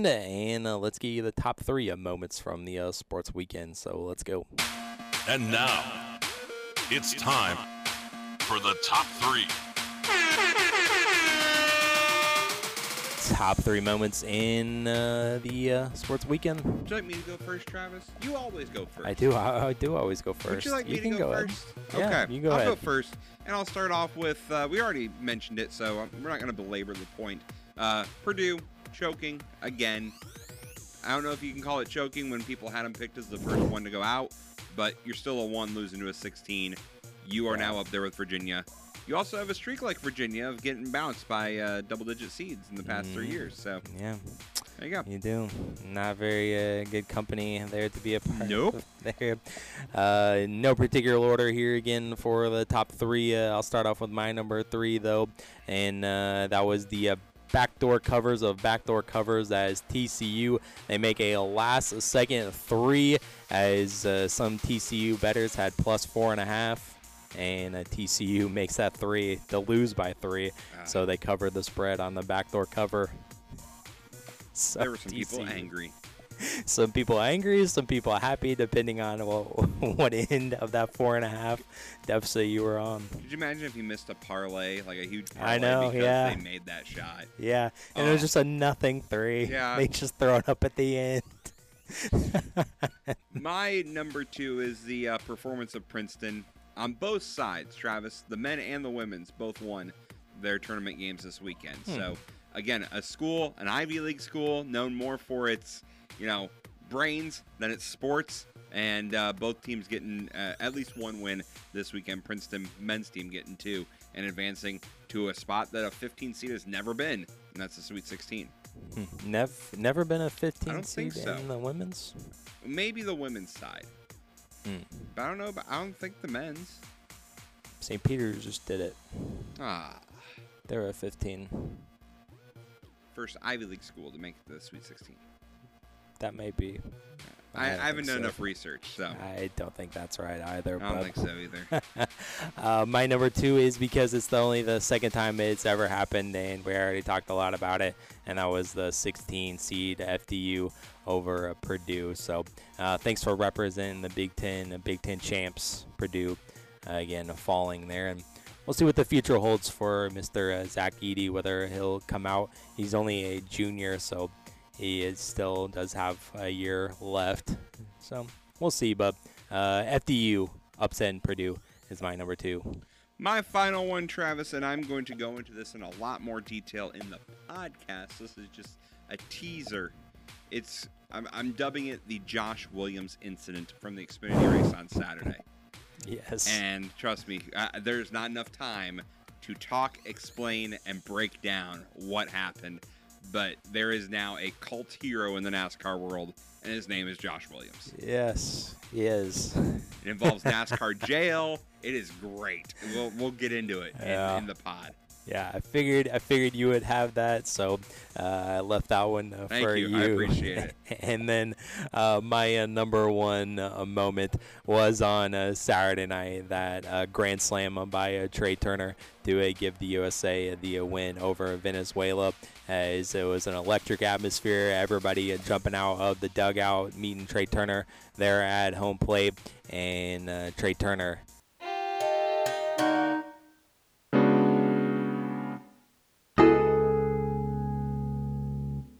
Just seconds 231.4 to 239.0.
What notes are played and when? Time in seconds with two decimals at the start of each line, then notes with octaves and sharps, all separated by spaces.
231.61 F4 G4
232.00 A4 D#5
232.46 D#4
232.78 D3 A#3 D#4 F#4
234.13 C#3 G#3 B3 D4 F#4
236.38 C#2 B3 E4 F#4 G#4 A4 D#5